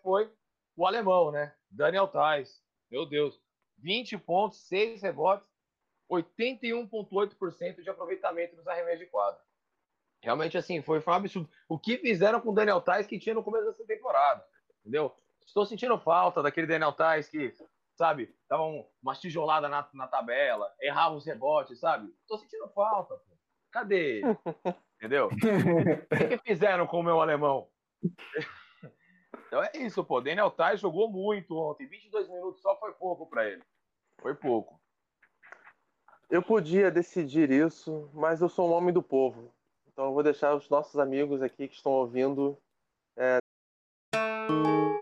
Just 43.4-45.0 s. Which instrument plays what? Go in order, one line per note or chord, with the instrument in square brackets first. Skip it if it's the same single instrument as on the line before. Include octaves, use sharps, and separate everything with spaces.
[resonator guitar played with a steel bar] A3
[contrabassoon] D#3 [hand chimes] C#6
[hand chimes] G#4 G#5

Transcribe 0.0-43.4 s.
foi o alemão, né? Daniel Tais. Meu Deus. 20 pontos, 6 rebotes, 81,8% de aproveitamento nos arremessos de quadra. Realmente, assim, foi, foi um absurdo. O que fizeram com o Daniel Tais que tinha no começo dessa temporada, entendeu? Estou sentindo falta daquele Daniel Tais que, sabe, dava um, umas tijoladas na, na tabela, errava os rebotes, sabe? Estou sentindo falta, pô. Cadê? Entendeu? O que, que fizeram com o meu alemão? Então é isso, pô. Daniel Tais jogou muito ontem. 22 minutos só foi pouco para ele. Foi pouco. Eu podia decidir isso, mas eu sou um homem do povo. Então eu vou deixar os nossos amigos aqui que estão ouvindo é,